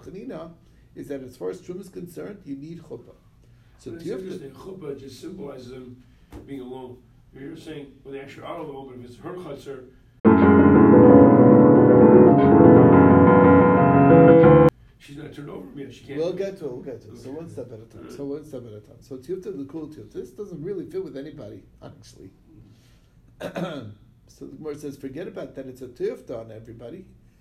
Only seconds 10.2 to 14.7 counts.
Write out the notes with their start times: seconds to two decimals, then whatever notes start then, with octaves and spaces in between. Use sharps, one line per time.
10.25 F#2 A2 A3
10.42 F#2 G#3
10.59 D3 G#3
10.75 F#2 A2 A3
10.92 B2 D3 B3
11.03 B3
11.08 F#2 C#3 C#4
11.25 F#2 B2 B3
11.38 B2 B3
11.42 D3
11.50 A2 A3
11.59 D3 G#3
11.76 B2 D3 B3
11.88 B2 B3
11.93 F#2
12.01 A2 A3
12.10 D3 F#3
12.27 C#3 F#3
12.38 G#3
12.43 F#2
12.51 A2 A3
12.59 B2 E3 B3
12.76 B2 E3 B3
12.93 F#2
13.10 F#2
13.27 F#2
13.44 F#2
13.61 F#2
13.77 C#3
13.94 C#3
14.10 E3
14.28 E3
14.43 D2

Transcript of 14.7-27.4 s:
she's not turned over yet. She can't. We'll get to it. We'll get to it. Okay. So one step at a time. So one step at a time. So tiyufta the cool tiyufta. This doesn't really fit with anybody, actually. so the Gemara says, forget about that. It's a tiyufta on everybody.